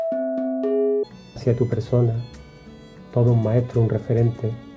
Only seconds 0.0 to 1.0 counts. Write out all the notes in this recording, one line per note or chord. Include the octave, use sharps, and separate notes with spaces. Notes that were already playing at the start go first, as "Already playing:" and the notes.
Already playing: E5
C4
C4
G#4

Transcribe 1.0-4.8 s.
hacia tu persona, todo un maestro, un referente